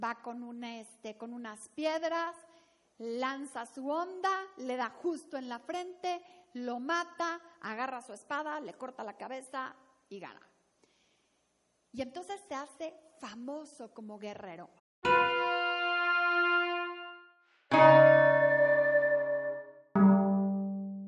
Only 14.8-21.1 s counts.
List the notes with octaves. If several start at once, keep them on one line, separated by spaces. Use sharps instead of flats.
F4 B4 F6
C#3 D#4 D5
G3